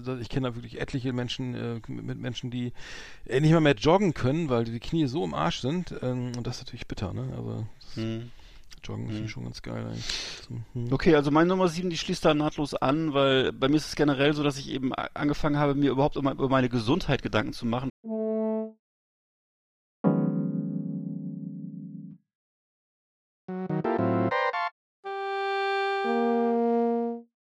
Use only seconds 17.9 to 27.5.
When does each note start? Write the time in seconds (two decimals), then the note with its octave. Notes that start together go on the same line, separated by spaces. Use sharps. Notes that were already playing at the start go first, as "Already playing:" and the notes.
18.06 A3
20.04 D#3 F3 F#3 G#3 B3 C#4
23.48 F#3
23.69 D#3 F#3
23.84 A#3 E4 F4 G4 A4
23.98 A2 F#3 C4 E4 F4
24.31 B4 C5 D5 G5 A#5 C6
24.53 F5 A5 C6 C#6
25.05 G4
26.06 A#3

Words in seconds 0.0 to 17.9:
ich kenne da wirklich etliche Menschen äh, mit Menschen, die äh, nicht mal mehr joggen können, weil die Knie so im Arsch sind ähm, und das ist natürlich bitter, ne? Das Hm. Joggen finde ich schon ganz geil eigentlich. Zum, hm. Okay, also meine Nummer sieben, die schließt da nahtlos an, weil bei mir ist es generell so, dass ich eben angefangen habe, mir überhaupt über meine Gesundheit Gedanken zu machen.